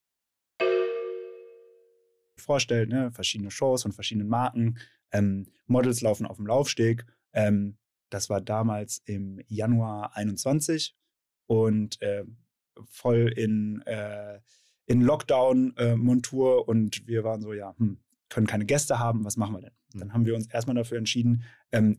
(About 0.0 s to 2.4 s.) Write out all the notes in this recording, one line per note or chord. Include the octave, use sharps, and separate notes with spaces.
F#4 A#4 C5 E5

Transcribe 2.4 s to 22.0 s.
vorstellt, ne? verschiedene Shows von verschiedenen Marken. Ähm, Models laufen auf dem Laufsteg. Ähm, das war damals im Januar 21 und äh, voll in äh, in Lockdown-Montur äh, und wir waren so, ja, hm, können keine Gäste haben, was machen wir denn? Mhm. Dann haben wir uns erstmal dafür entschieden, ähm,